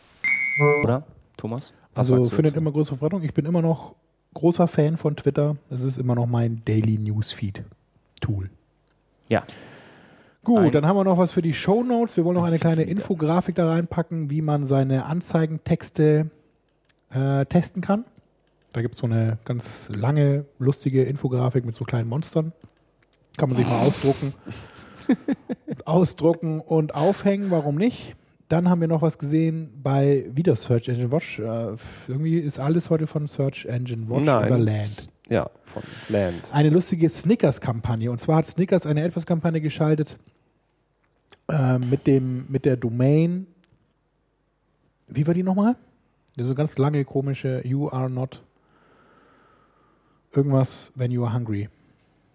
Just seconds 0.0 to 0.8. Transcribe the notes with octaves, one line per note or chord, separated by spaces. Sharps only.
C7 C#7
D3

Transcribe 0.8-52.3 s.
oder, Thomas? Was Also findet immer größere Verbreitung. Ich bin immer noch großer Fan von Twitter. Es ist immer noch mein Daily Newsfeed Tool. Ja. Gut, Ein- dann haben wir noch was für die Show Notes. Wir wollen noch eine kleine Infografik da reinpacken, wie man seine Anzeigentexte äh, testen kann. Da gibt es so eine ganz lange, lustige Infografik mit so kleinen Monstern. Kann man sich mal ausdrucken. ausdrucken und aufhängen, warum nicht? Dann haben wir noch was gesehen bei wieder Search Engine Watch. Äh, irgendwie ist alles heute von Search Engine Watch oder Land. Ja, von Land. Eine lustige Snickers-Kampagne. Und zwar hat Snickers eine AdWords-Kampagne geschaltet äh, mit, dem, mit der Domain. Wie war die nochmal? So ganz lange, komische You are not irgendwas when you are hungry.